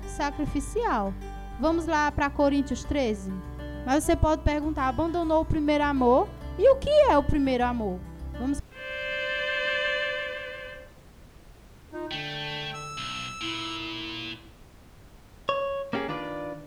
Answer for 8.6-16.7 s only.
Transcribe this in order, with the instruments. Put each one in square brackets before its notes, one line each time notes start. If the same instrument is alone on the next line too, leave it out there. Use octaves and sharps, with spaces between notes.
[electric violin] C5 D5
[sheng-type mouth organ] D#4 [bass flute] F4
[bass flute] D3 [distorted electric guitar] A3 [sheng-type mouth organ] G5
[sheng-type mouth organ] E6
[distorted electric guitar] B1
[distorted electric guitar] A#2 [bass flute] E4
[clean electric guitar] C#5
A#3 C#4 F4 G4 G#4
D#3 D4 F4 B4 D5